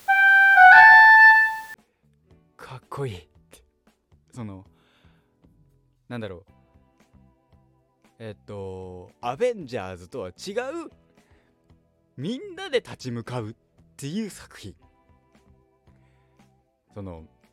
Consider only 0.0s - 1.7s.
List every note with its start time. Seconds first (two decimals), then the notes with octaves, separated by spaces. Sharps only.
0.09 G5
0.56 F#5
0.72 A5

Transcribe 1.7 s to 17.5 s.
かっこいい。ってそのなんだろう。えっとアベンジャーズとは違うみんなで立ち向かうっていう作品。その